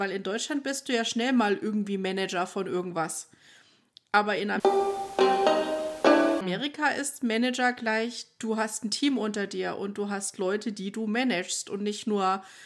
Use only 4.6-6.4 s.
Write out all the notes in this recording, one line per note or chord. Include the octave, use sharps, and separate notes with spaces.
G4
G3 C4
D#4
D4 E4 C#5